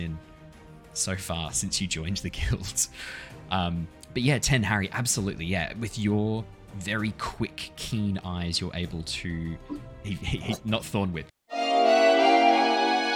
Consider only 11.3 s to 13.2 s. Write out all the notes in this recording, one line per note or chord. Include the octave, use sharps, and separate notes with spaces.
A#3 C#4 E4 G4 D#5 F5
E5 F#5
F5 G5
F#5 G#5
A#3